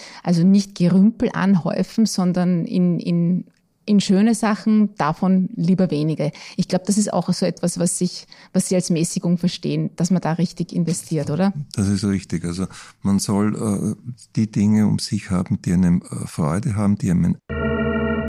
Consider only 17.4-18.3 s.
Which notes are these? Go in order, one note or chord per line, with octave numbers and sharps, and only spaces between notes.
D#2 C#3 A3 A#4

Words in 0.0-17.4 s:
Also nicht Gerümpel anhäufen, sondern in, in in schöne Sachen, davon lieber wenige. Ich glaube, das ist auch so etwas, was sich, was Sie als Mäßigung verstehen, dass man da richtig investiert, oder? Das ist richtig. Also man soll äh, die Dinge um sich haben, die einem äh, Freude haben, die einem,